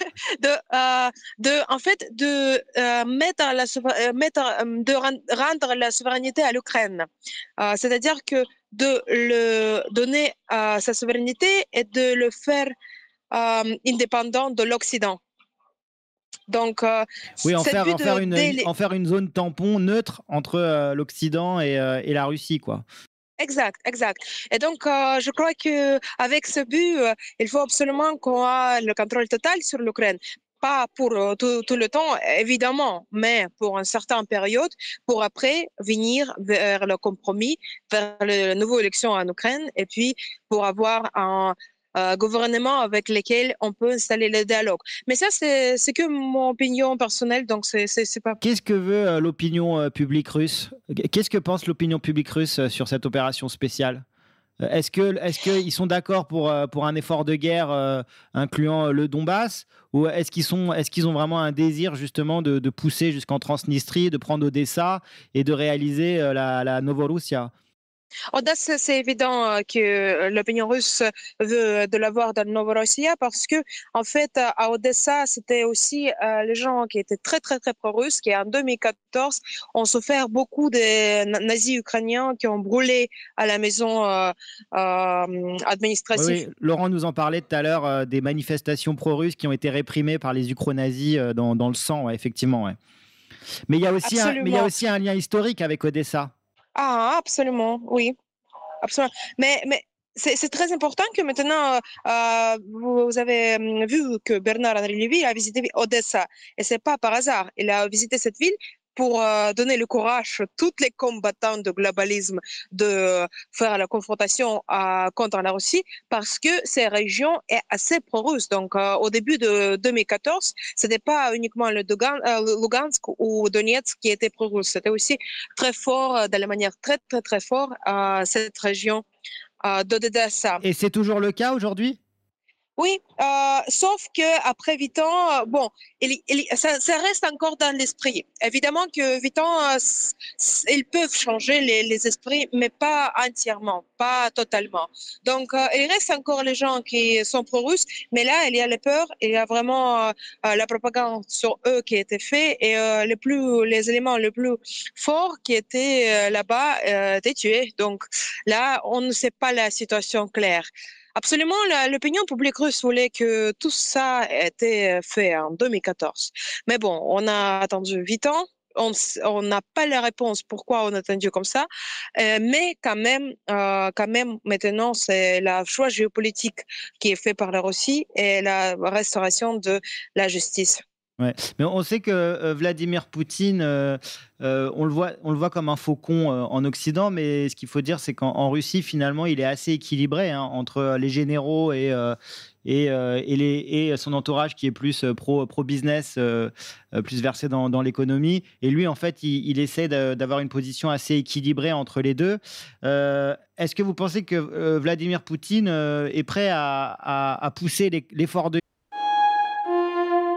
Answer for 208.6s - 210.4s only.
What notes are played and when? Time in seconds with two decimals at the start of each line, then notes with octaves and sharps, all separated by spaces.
208.95 G#5
209.67 F4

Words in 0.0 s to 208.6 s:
de, euh, de, en fait, de euh, mettre la euh, mettre, de rendre la souveraineté à l'Ukraine. Euh, c'est-à-dire que de le donner sa souveraineté et de le faire indépendant de l'Occident. Donc, oui, en faire, en, faire une, en faire une zone tampon neutre entre l'Occident et, et la Russie, quoi. Exact, exact. Et donc, euh, je crois que avec ce but, euh, il faut absolument qu'on ait le contrôle total sur l'Ukraine. Pas pour euh, tout, tout, le temps, évidemment, mais pour une certaine période, pour après venir vers le compromis, vers la nouvelle élection en Ukraine, et puis pour avoir un, euh, gouvernements avec lesquels on peut installer le dialogue. Mais ça, c'est que mon opinion personnelle, donc c'est pas. Qu'est-ce que veut euh, l'opinion euh, publique russe? Qu'est-ce que pense l'opinion publique russe sur cette opération spéciale? Est-ce que est-ce qu'ils sont d'accord pour pour un effort de guerre incluant le Donbass? Ou est-ce qu'ils sont est-ce qu'ils ont vraiment un désir justement de, de pousser jusqu'en Transnistrie, de prendre Odessa et de réaliser la, la Novorussia? Odessa, c'est évident euh, que euh, l'opinion russe veut de l'avoir dans Novorossia parce que, en fait, à Odessa, c'était aussi euh, les gens qui étaient très, très, très pro-russes qui, en 2014, ont souffert beaucoup des nazis ukrainiens qui ont brûlé à la maison euh, administrative. Oui, Laurent nous en parlait tout à l'heure des manifestations pro-russes qui ont été réprimées par les ukro-nazis dans, dans, le sang, effectivement. Ouais. Mais il y a aussi un, mais il y a aussi un lien historique avec Odessa. Ah, absolument, oui. Absolument. Mais, mais c'est très important que maintenant, euh, vous avez hum, vu que Bernard-Henri Lévy a visité Odessa. Et c'est pas par hasard. Il a visité cette ville pour euh, donner le courage à tous les combattants de globalisme de faire la confrontation euh, contre la Russie parce que ces régions est assez pro-russe. Donc, euh, au début de 2014, ce n'était pas uniquement le Lugansk ou Donetsk qui était pro-russe. C'était aussi très fort, de la manière très, très, très fort, cette région d'Odessa. Et c'est toujours le cas aujourd'hui? Oui, euh, sauf que après huit ans, euh, bon, il, il, ça, ça, reste encore dans l'esprit. Évidemment que huit ans, euh, ils peuvent changer les, les, esprits, mais pas entièrement, pas totalement. Donc, euh, il reste encore les gens qui sont pro-russes, mais là, il y a les peurs, il y a vraiment la propagande sur eux qui a été faite et les plus, les éléments les plus forts qui étaient là-bas étaient tués. Donc là, on ne sait pas la situation claire. Absolument, l'opinion publique russe voulait que tout ça ait été fait en 2014. Mais bon, on a attendu huit ans. On n'a pas la réponse pourquoi on a attendu comme ça, euh, mais quand même, euh, quand même, maintenant c'est la choix géopolitique qui est fait par la Russie et la restauration de la justice. Ouais. Mais on sait que euh, Vladimir Poutine, euh, euh, on, le voit, on le voit comme un faucon en Occident, mais ce qu'il faut dire, c'est qu'en Russie, finalement, il est assez équilibré hein, entre les généraux et, et, et, les, et, son entourage qui est plus pro, pro plus versé dans, dans l'économie. Et lui, en fait, il, il essaie d'avoir une position assez équilibrée entre les deux. Est-ce que vous pensez que Vladimir Poutine est prêt à, à, à pousser l'effort de